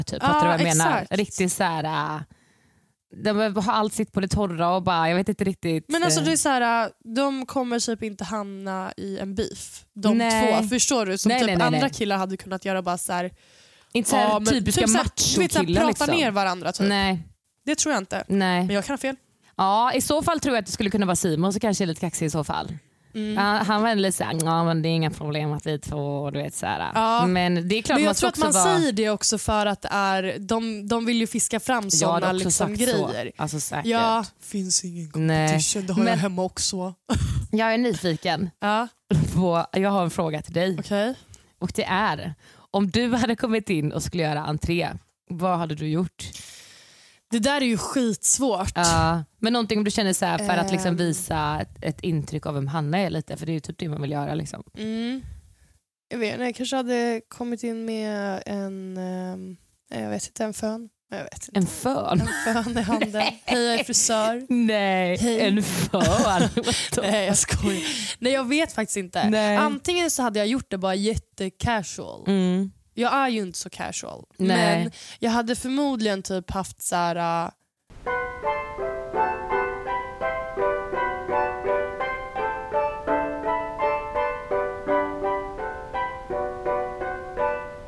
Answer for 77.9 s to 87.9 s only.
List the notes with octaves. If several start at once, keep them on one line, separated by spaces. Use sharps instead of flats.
B4 F#5 C6
A4 D5 A5 C6
G4 C5 E5
F#4 A4 C5 F#5 A5
G4 B4 F#5 A5 C6
C5 G5 B5
C5 E5 G5 C6
G4 B4 D5
F#4 C5 F#5 B5
F#4 B4 D5 A5
G4 B4 D5
C5 G5 C6
A4 C5 G5
A4 D5 A5
D4 A4 C5 E5
A4 E5 B5
A4 D5 A5 C6
B4 D5 A5 C6
G4 B4 D5 F#5
D4 G4 D5 F#5 B5
G4 D5 G5 B5
A4 C5 F#5
C5 G5 B5
F#4 B4 D5
F#4 B4 D5 F#5
F#4 C5 F#5
B4 D5 A5